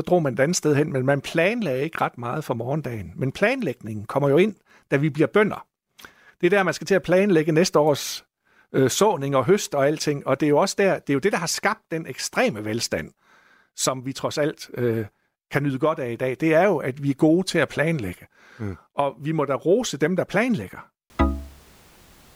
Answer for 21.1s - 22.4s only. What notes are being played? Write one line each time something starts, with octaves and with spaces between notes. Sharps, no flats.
C#2 C#4 E4 E5 D#6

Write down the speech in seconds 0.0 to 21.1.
drog man et andet sted hen, men man planlagde ikke ret meget for morgendagen. Men planlægningen kommer jo ind, da vi bliver bønder. Det er der, man skal til at planlægge næste års øh, såning og høst og alting, og det er jo også der, det er jo det, der har skabt den ekstreme velstand, som vi trods alt øh, kan nyde godt af i dag, det er jo, at vi er gode til at planlægge. Mm. Og vi må da rose dem, der planlægger.